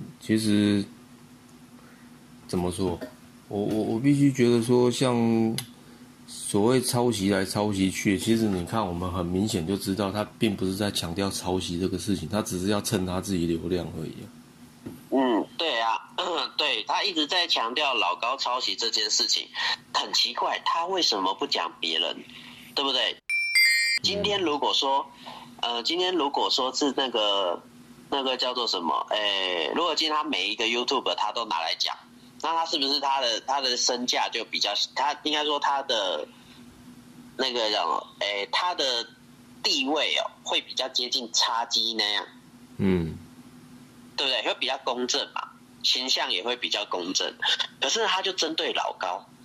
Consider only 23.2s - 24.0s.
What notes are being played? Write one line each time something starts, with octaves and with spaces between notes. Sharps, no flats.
D7
C7
A#6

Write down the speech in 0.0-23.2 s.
其实怎么说，我我我必须觉得说，像所谓抄袭来抄袭去，其实你看，我们很明显就知道，他并不是在强调抄袭这个事情，他只是要蹭他自己流量而已啊。嗯，对啊，对他一直在强调老高抄袭这件事情，很奇怪，他为什么不讲别人，对不对？